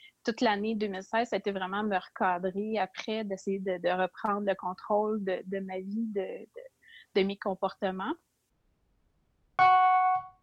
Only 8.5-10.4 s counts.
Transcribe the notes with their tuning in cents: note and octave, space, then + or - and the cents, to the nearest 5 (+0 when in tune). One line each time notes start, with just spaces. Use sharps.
F#5 +0 C#6 +0